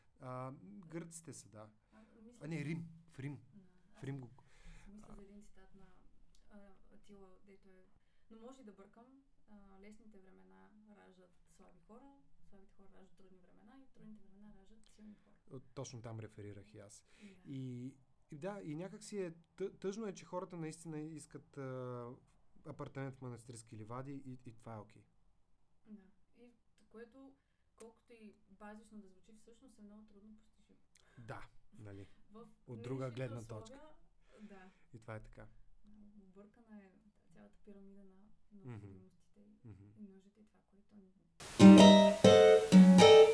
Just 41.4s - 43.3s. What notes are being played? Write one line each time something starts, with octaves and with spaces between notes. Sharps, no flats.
G3 D#4 F4
D#5 E5 A#5
A4 C5 D#5 F#5
F#3 C#4
A4 D5 D#5 G5 G#5 A#5